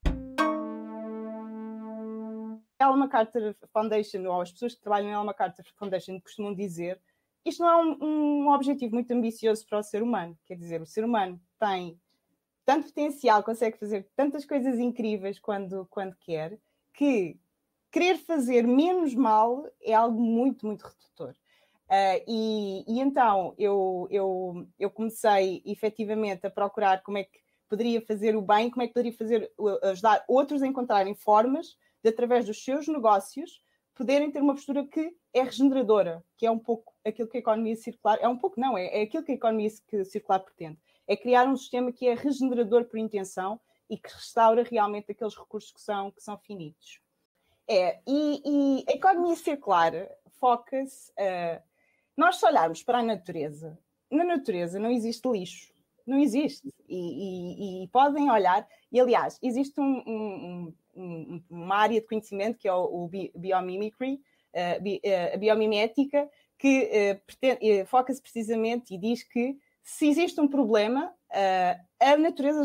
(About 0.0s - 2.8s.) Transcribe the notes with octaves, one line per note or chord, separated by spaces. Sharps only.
C4
A3 D#4 D#5 C#6